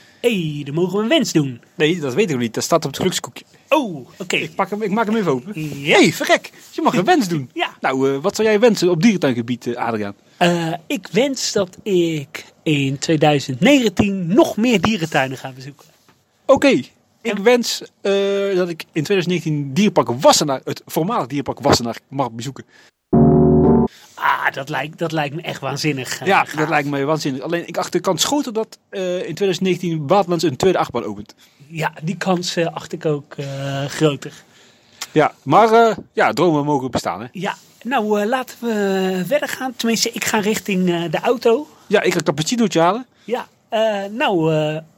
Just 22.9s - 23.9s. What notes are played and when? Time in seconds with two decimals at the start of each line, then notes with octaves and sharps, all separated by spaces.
23.13 D#2 C#3 F#3
23.64 D3 G3 A#3